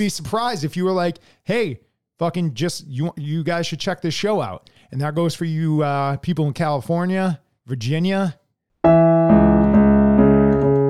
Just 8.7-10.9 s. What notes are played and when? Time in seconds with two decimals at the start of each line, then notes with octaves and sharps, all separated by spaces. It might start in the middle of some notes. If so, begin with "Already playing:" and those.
8.84 E3 E5
9.29 C#2
9.73 C#2
10.18 C#3
10.62 C#3